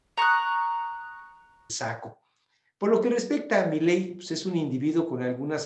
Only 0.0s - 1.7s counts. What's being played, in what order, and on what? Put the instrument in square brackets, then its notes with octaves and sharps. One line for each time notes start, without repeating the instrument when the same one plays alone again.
[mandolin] A#5 C#6 D#6 F#6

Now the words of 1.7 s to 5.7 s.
saco. Por lo que respecta a Milei, pues es un individuo con algunas